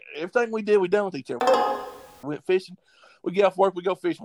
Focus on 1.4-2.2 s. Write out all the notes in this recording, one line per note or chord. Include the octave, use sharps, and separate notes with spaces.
B3
C5
G#4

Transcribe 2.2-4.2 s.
We went fishing. We get off work, we go fishing.